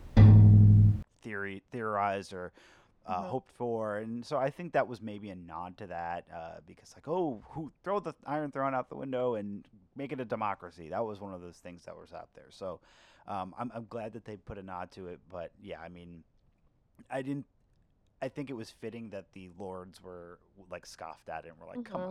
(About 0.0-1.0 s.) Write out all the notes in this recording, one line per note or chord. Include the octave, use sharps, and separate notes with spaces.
E1 G#2 A3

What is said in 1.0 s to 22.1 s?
theory theorized or uh, mm-hmm. hoped for, and so I think that was maybe a nod to that uh, because like oh who throw the Iron Throne out the window and make it a democracy. That was one of those things that was out there. So um, I'm I'm glad that they put a nod to it, but yeah, I mean. I didn't I think it was fitting that the lords were like scoffed at it and were like, "Come mm-hmm.